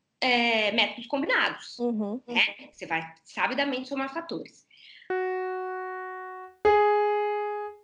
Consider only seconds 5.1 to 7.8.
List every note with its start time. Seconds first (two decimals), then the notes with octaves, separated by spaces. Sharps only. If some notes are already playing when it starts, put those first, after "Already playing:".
Already playing: F#4
6.65 G#4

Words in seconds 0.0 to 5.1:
é, métodos combinados, uhum. né? Você vai sabidamente somar fatores.